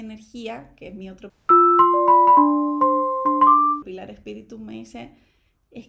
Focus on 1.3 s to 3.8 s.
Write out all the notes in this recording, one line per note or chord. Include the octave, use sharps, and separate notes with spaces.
F4 E6
C6
D5
B5
B5
D4 C6
C5 C6
D4 C6
C6
D6